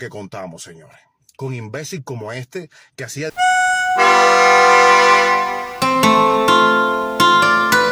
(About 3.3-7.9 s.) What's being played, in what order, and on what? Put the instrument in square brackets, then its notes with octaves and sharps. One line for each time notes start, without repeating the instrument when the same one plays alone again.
[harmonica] F#5
G3 B3 F4
[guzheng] C4
A3
F4
F4
D5
B4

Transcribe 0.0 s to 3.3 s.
que contamos, señores. Con imbécil como este, que hacía